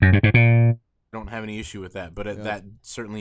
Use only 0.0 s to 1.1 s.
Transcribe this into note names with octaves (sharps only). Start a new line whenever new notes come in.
F#2
G2
G#2
A#2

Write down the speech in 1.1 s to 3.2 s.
don't have any issue with that, but it, Yeah. that certainly